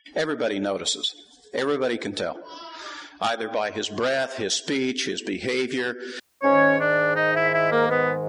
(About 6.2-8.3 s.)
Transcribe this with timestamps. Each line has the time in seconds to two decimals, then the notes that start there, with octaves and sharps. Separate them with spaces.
6.43 G#2 D#3 G#3 C#4 C#5
6.80 D4 D5
7.16 D#4 D#5
7.35 E4 E5
7.53 E4 E5
7.71 A#3 A#4
7.90 B3 B4